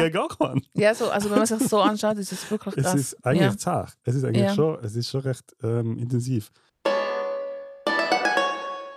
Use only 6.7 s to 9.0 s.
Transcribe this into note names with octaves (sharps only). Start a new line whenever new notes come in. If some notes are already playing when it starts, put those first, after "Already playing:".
G#3 B3 D4 C#5
E3 B3 D4 D5
E5
F#5
G#5
C#5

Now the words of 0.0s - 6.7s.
ja gar keinen. Ja, so, also wenn man sich so anschaut, ist es wirklich krass. Es ist eigentlich ja. zart. Es ist eigentlich ja. schon, es ist schon recht ähm, intensiv.